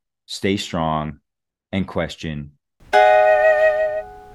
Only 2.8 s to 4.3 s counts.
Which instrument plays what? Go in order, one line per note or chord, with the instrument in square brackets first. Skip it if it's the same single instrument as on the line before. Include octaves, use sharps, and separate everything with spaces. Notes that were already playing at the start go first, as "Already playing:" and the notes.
[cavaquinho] G#4 F#5 [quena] D#5